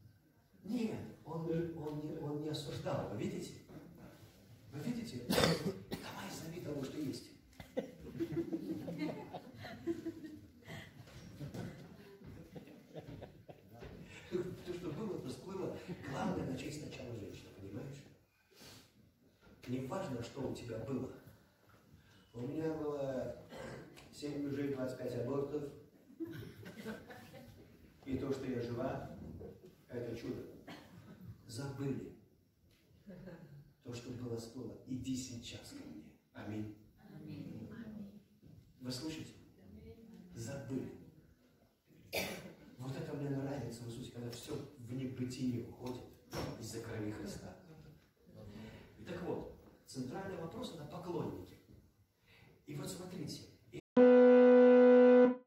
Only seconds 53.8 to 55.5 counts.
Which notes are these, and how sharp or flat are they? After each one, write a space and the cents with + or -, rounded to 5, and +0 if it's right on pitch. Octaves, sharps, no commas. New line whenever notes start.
B3 +10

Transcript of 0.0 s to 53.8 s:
Нет, он, он, не, он не осуждал, вы видите? Вы видите? Давай зови того, что есть. То, что было, то всплыло. Главное начать сначала женщина, понимаешь? Не важно, что у тебя было. У меня было 7 мужей, 25 абортов. И то, что я жива, это чудо. Забыли. То, что было, всплыло. Иди сейчас ко мне. Аминь. Аминь. Вы слышите? Забыли. Вот это мне нравится в Иисусе, когда все в небытие уходит из-за крови Христа. И так вот, центральный вопрос это поклонники. И вот смотрите, и